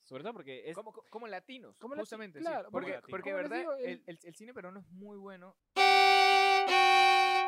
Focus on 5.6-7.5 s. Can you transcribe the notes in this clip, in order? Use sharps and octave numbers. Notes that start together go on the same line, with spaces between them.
G4 F#5
F#4 G5